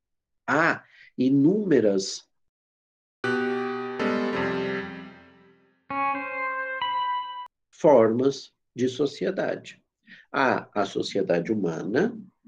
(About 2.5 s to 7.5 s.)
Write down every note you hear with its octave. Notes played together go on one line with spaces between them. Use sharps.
B2 G4 F#6
G3 G#3 B3 C#4 A4
F2 C3 G3
C#4
C5
B5